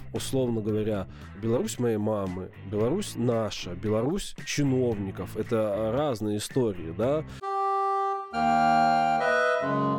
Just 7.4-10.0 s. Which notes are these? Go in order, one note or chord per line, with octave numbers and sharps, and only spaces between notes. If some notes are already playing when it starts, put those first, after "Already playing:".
G4
D#2 A#3 G5 F6
B4 D#5 E5
F#2 C#3 G#3